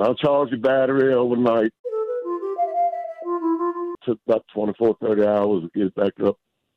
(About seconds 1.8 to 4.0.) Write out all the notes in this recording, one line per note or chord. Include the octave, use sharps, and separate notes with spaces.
B4
A4
B4
F4
G4
F5
E5
F5
E5
E5
F4
E4
F4
F4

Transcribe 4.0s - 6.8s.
Took about 24, 30 hours to get it back up.